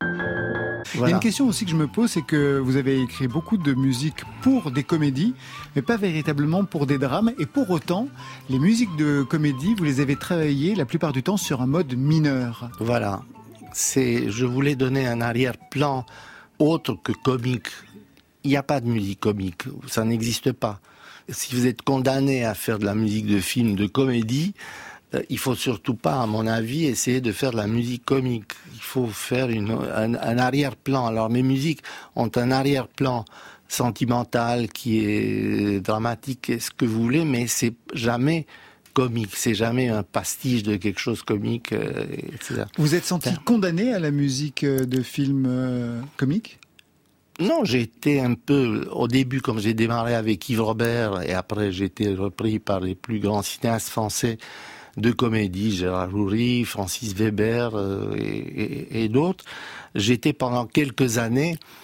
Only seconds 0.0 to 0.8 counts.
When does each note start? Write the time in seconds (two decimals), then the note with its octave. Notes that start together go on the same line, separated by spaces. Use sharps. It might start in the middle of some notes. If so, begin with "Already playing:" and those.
0.01 F3 G6
0.19 G#6
0.25 A#2
0.37 G6
0.49 A#3
0.55 G#6